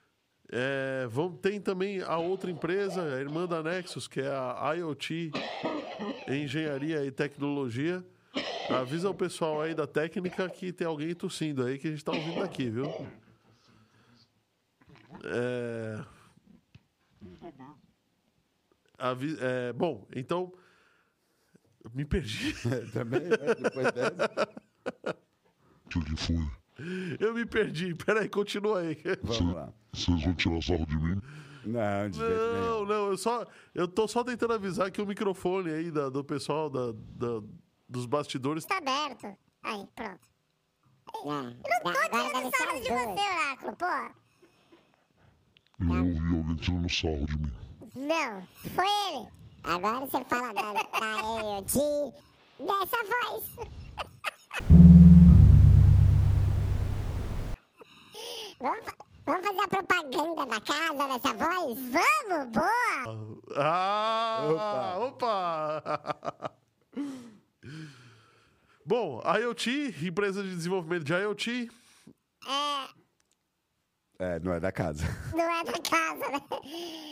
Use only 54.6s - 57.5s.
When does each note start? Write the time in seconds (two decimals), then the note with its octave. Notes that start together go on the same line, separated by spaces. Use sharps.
54.70 D#2 F3
55.28 G1 C#2